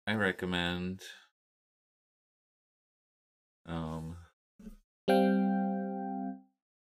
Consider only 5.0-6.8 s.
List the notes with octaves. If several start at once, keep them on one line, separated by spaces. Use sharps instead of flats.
G3 C4 F5 G5